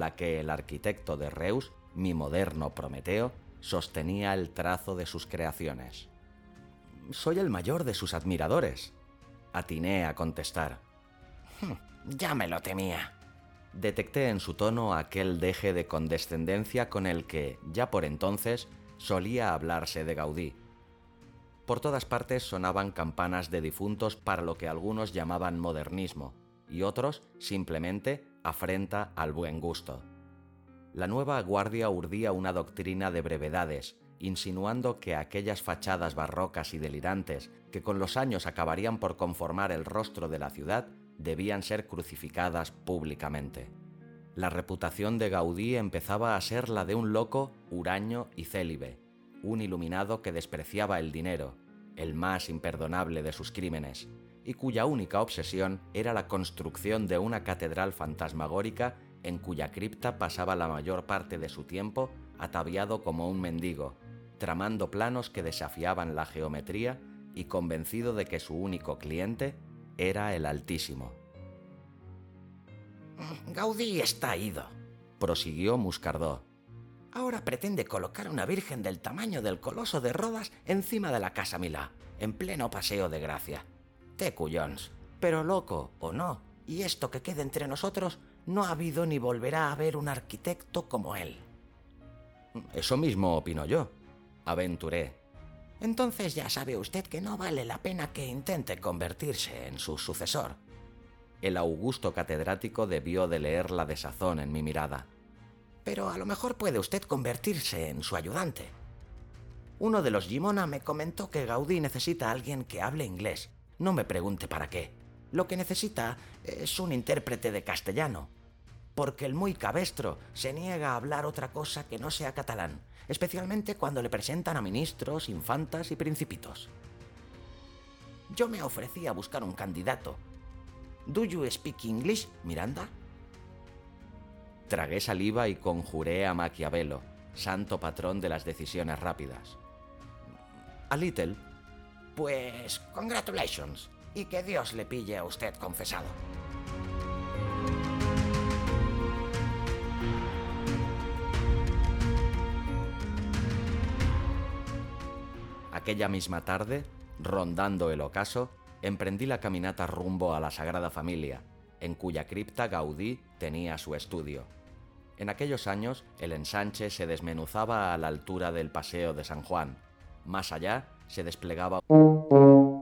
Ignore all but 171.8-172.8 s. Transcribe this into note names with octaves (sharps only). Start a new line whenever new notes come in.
D#3
C#3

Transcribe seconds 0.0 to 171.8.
la que el arquitecto de Reus, mi moderno Prometeo, sostenía el trazo de sus creaciones. Soy el mayor de sus admiradores, atiné a contestar. Hmm, ya me lo temía. Detecté en su tono aquel deje de condescendencia con el que, ya por entonces, solía hablarse de Gaudí. Por todas partes sonaban campanas de difuntos para lo que algunos llamaban modernismo, y otros simplemente afrenta al buen gusto. La nueva guardia urdía una doctrina de brevedades, insinuando que aquellas fachadas barrocas y delirantes que con los años acabarían por conformar el rostro de la ciudad debían ser crucificadas públicamente. La reputación de Gaudí empezaba a ser la de un loco huraño y célibe, un iluminado que despreciaba el dinero, el más imperdonable de sus crímenes, y cuya única obsesión era la construcción de una catedral fantasmagórica en cuya cripta pasaba la mayor parte de su tiempo ataviado como un mendigo, tramando planos que desafiaban la geometría y convencido de que su único cliente era el Altísimo. Gaudí está ido, prosiguió Muscardó. Ahora pretende colocar una virgen del tamaño del coloso de Rodas encima de la Casa Milá, en pleno paseo de gracia. Te cuyons. Pero loco, o no, y esto que quede entre nosotros, no ha habido ni volverá a haber un arquitecto como él. Eso mismo opino yo, aventuré. Entonces ya sabe usted que no vale la pena que intente convertirse en su sucesor. El augusto catedrático debió de leer la desazón en mi mirada. Pero a lo mejor puede usted convertirse en su ayudante. Uno de los Gimona me comentó que Gaudí necesita a alguien que hable inglés. No me pregunte para qué. Lo que necesita es un intérprete de castellano, porque el muy cabestro se niega a hablar otra cosa que no sea catalán, especialmente cuando le presentan a ministros, infantas y principitos. Yo me ofrecí a buscar un candidato. ¿Do you speak English, Miranda? Tragué saliva y conjuré a Maquiavelo, santo patrón de las decisiones rápidas. A little. Pues, congratulations, y que Dios le pille a usted confesado. Aquella misma tarde, rondando el ocaso, emprendí la caminata rumbo a la Sagrada Familia, en cuya cripta Gaudí tenía su estudio. En aquellos años, el ensanche se desmenuzaba a la altura del Paseo de San Juan. Más allá, se desplegaba